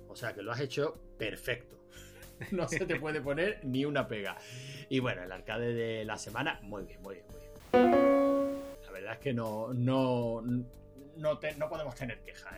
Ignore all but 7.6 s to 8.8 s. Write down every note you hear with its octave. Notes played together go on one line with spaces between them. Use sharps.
B3
F4
C#4